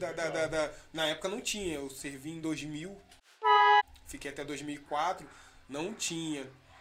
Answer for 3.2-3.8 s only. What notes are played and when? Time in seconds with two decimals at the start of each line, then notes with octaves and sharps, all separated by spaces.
3.44 G#4 B5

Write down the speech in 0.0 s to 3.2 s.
Da, da, da, da- na época não tinha. Eu servi em 2000,